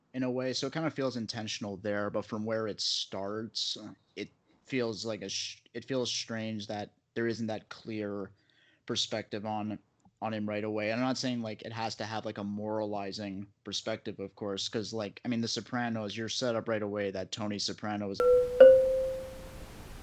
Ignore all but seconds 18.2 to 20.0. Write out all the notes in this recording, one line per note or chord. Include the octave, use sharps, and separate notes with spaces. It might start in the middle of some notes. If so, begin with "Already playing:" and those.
Already playing: B4
C5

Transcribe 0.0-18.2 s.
in a way so it kind of feels intentional there but from where it starts it feels like a sh- it feels strange that there isn't that clear perspective on on him right away. And i'm not saying like it has to have like a moralizing perspective of course because like i mean the sopranos you're set up right away that tony soprano is